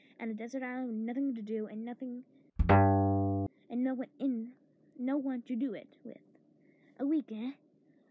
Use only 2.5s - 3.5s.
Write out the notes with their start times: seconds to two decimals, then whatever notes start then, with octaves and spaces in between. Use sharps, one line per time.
2.59 F2
2.69 G2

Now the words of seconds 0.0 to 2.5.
and a desert island with nothing to do and nothing,